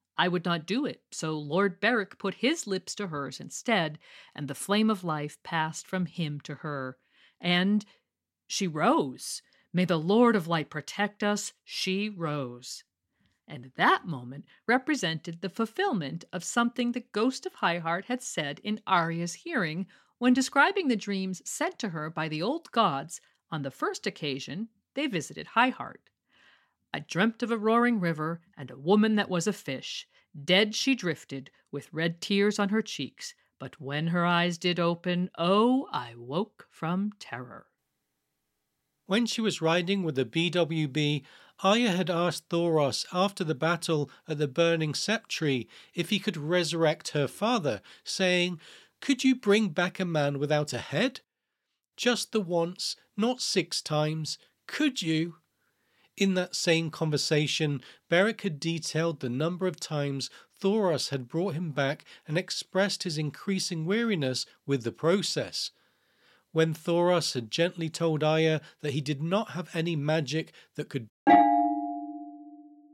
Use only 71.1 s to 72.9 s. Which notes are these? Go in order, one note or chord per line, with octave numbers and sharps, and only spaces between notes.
D4 D#4 F5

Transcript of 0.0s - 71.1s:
I would not do it, so Lord Beric put his lips to hers instead, and the flame of life passed from him to her. And she rose. May the Lord of Light protect us, she rose. And that moment represented the fulfillment of something the ghost of High Heart had said in Arya's hearing when describing the dreams sent to her by the old gods on the first occasion they visited High Heart. I dreamt of a roaring river and a woman that was a fish. Dead she drifted, with red tears on her cheeks, but when her eyes did open, oh, I woke from terror. When she was riding with the BWB, Arya had asked Thoros after the battle at the burning sept tree if he could resurrect her father, saying, Could you bring back a man without a head? Just the once, not six times. Could you? In that same conversation, Beric had detailed the number of times Thoros had brought him back and expressed his increasing weariness with the process. When Thoros had gently told Arya that he did not have any magic that could